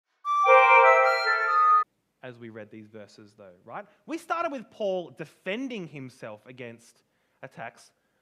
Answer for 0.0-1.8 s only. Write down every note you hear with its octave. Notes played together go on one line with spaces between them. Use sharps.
D6
A#4 C5 G5 D6
E5 E6
F6
A4
D#6